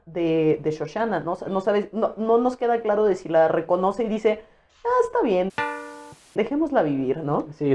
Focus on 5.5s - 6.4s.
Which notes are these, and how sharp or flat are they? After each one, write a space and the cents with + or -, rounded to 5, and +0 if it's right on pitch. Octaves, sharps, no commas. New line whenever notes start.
D4 +0 A#4 +45 A5 +0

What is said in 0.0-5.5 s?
de, de Shoshana, ¿no? no, sabe, no, no nos queda claro de si la reconoce y dice, ah, está bien,